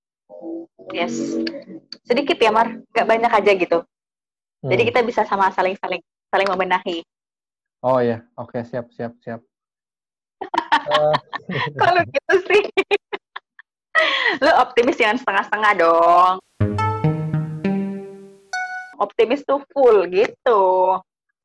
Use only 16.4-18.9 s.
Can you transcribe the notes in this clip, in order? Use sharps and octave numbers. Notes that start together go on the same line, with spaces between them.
G#2
A4
D#3
D#3
G3
F#5